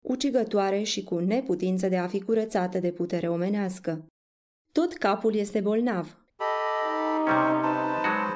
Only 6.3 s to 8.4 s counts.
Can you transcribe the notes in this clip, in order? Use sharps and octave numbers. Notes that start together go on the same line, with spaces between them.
G4 A4 D#5 B5
D#4
C3 G3 C4 C#4 C5 G5 C#6
B4 C5 A5
F#3 G#3 F#4